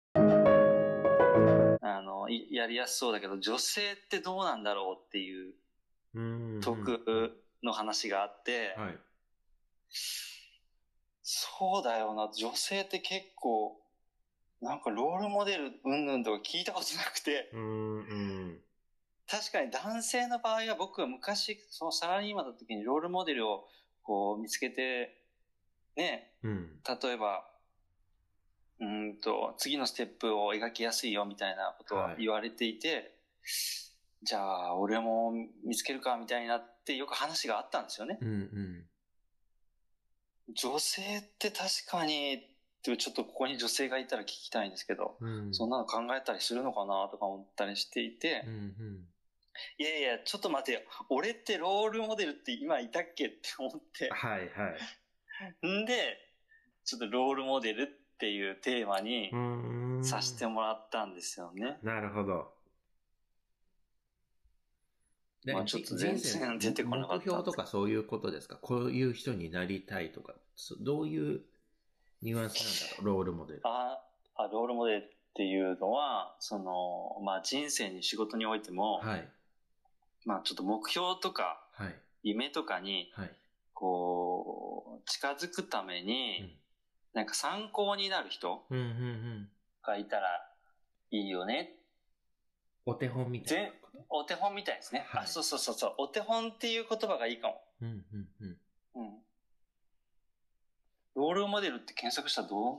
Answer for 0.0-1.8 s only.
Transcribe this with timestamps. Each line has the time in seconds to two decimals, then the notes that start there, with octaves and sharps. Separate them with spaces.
0.15 D#3 G#3 D#5
0.31 D#5
0.46 C#5
1.05 C#5
1.20 B4
1.34 A2 E3 A3 C#5
1.47 D#5
1.59 C#5